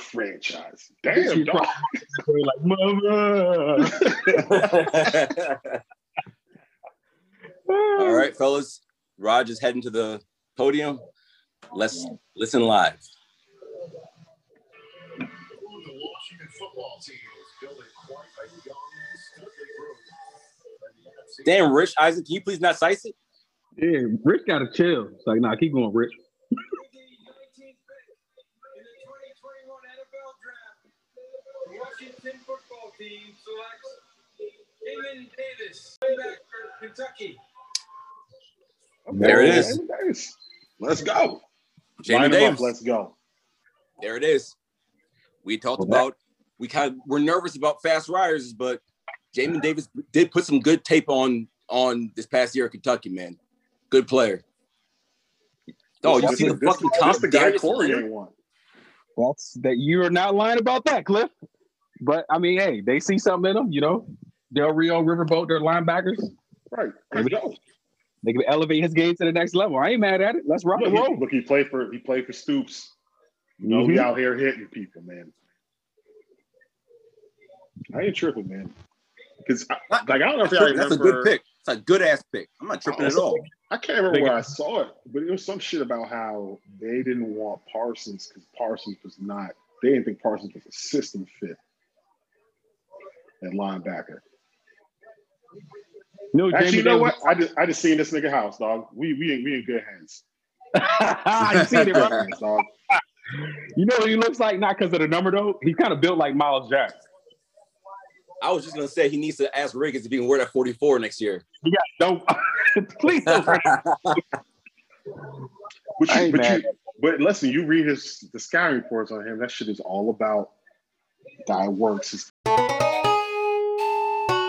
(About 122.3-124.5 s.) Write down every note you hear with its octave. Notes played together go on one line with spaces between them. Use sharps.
A3
B3
C#4
D#4 G#5
F#5
G#4 G#5
A5
F#4